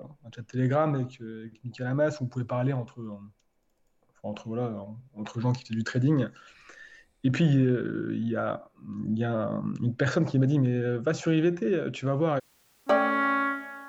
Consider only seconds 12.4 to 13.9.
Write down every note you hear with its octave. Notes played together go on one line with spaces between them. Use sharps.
A3 C#4 D5 G5